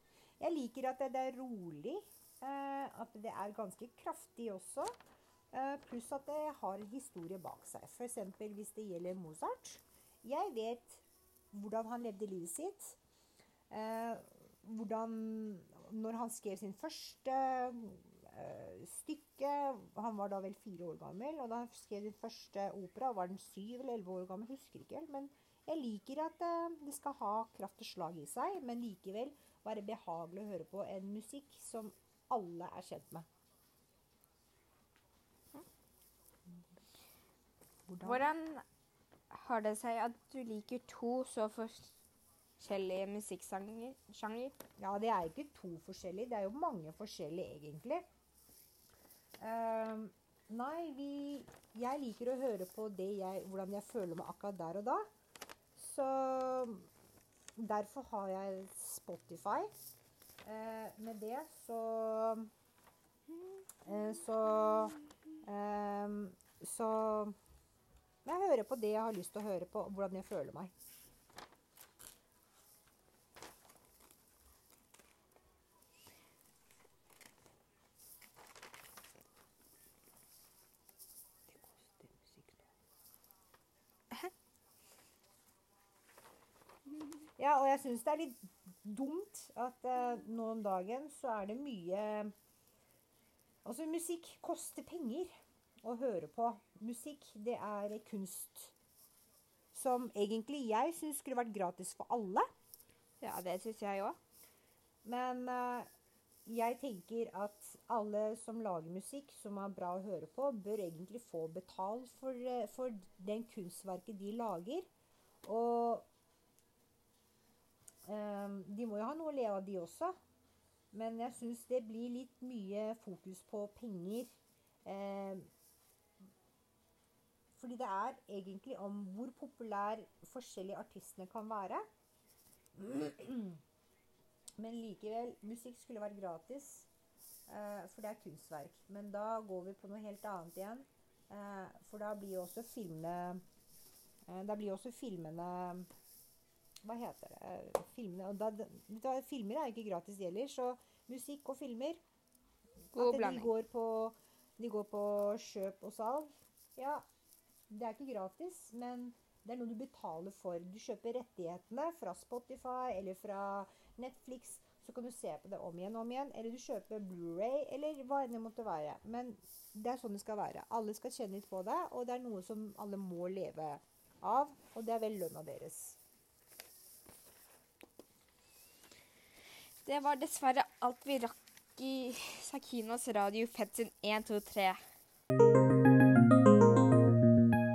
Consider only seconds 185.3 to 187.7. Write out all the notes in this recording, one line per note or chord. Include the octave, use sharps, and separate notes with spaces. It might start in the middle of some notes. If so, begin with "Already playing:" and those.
Already playing: C3 D#5
G#3 A#4
C3 C5
C3 D#5
C3 G#5
C3 G#5
A#2 F5
C4 D#5
G#3 C5
A#2 A#4
C4 C5
A#2 D#5
A#2
A#2
A#2
A#2 G#5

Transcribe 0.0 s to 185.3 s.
Jeg liker at det, er rolig. Eh, at det er ganske kraftig også. Pluss at det har en historie bak seg. F.eks. hvis det gjelder Mozart. Jeg vet hvordan han levde livet sitt. Eh, hvordan Når han skrev sin første eh, stykke Han var da vel fire år gammel. Og da han skrev sin første opera, var den syv eller elleve år gammel, husker ikke helt. Men jeg liker at eh, det skal ha kraft og slag i seg, men likevel være behagelig å høre på en musikk som alle er kjent med. Hvordan? Hvordan har det seg at du liker to så forskjellige musikksjanger? Ja, det er ikke to forskjellige. Det er jo mange forskjellige, egentlig. Uh, nei, vi Jeg liker å høre på jeg, hvordan jeg føler meg akkurat der og da. Så derfor har jeg Spotify. Uh, med det så uh, Så ehm, Så jeg hører på det jeg har lyst til å høre på, hvordan jeg føler meg. Ja, og jeg syns det er litt dumt at eh, nå om dagen så er det mye Altså, musikk koster penger å høre på. Musikk, det er kunst som egentlig jeg syns skulle vært gratis for alle. Ja, det syns jeg òg. Men eh, jeg tenker at alle som lager musikk som er bra å høre på, bør egentlig få betalt for, eh, for den kunstverket de lager. Og de må jo ha noe å leve av, de også. Men jeg syns det blir litt mye fokus på penger. Eh, fordi det er egentlig om hvor populær forskjellige artistene kan være. Men likevel, musikk skulle vært gratis, eh, for det er kunstverk. Men da går vi på noe helt annet igjen. Eh, for da blir jo også filmene eh, Da blir også filmene Hva heter det? Filmene, og da, du filmer er jo ikke gratis heller, så musikk og filmer God at de går, på, de går på kjøp og salg. Ja, det er ikke gratis, men det er noe du betaler for. Du kjøper rettighetene fra Spotify eller fra Netflix, så kan du se på det om igjen og om igjen. Eller du kjøper Blu-ray eller hva enn det måtte være. Men det er sånn det skal være. Alle skal kjenne litt på det, og det er noe som alle må leve av. Og det er vel lønna deres. Det var dessverre alt vi rakk i Sakinos Radio Fetsin 1, 2, 3.